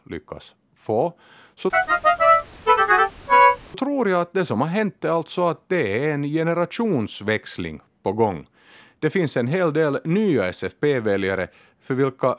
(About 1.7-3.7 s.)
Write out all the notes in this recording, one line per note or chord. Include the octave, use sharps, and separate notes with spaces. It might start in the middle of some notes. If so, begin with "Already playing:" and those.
E5 F#5
D#5 F5
D#5 F5
D5 E5
A4 B4
G4 A4
F#4 G#4
G4 A4
B4 C#5